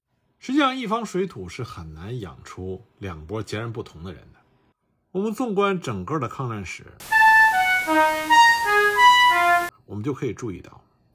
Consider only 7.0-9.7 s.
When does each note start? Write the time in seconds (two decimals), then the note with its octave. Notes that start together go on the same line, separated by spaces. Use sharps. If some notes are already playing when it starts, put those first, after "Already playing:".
7.10 A5
7.53 F#5
7.88 D#4
8.29 A#5
8.65 G#4
8.97 B5
9.31 F4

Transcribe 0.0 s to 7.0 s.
实际上，一方水土是很难养出两拨截然不同的人的。我们纵观整个的抗战史，